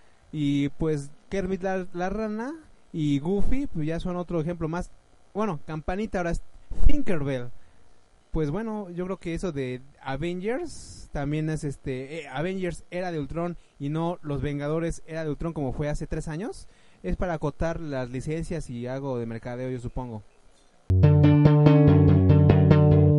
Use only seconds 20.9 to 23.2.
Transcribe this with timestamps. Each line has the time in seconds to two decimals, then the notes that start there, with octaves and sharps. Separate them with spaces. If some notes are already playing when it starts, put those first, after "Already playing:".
Already playing: F#2
21.03 D3
21.23 D3 D4
21.45 D3
21.66 D3 C#4
21.87 F#2
22.08 F#2
22.29 D3
22.49 F#2
22.70 D3
22.91 F#2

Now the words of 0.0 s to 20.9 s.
Y pues Kermit la, la rana y Goofy, pues ya son otro ejemplo más. Bueno, Campanita ahora es Tinkerbell. Pues bueno, yo creo que eso de Avengers también es este eh, Avengers era de Ultron y no los Vengadores era de Ultron como fue hace tres años. Es para acotar las licencias y algo de mercadeo, yo supongo.